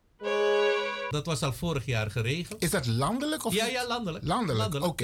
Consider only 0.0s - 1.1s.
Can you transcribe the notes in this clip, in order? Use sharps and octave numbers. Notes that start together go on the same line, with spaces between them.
G#3 B4 C#5 D6